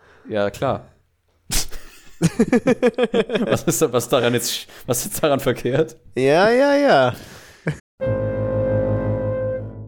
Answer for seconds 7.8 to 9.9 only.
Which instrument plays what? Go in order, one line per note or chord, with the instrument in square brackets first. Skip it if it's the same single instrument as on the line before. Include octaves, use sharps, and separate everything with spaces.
[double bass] G#1 A2 [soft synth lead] C5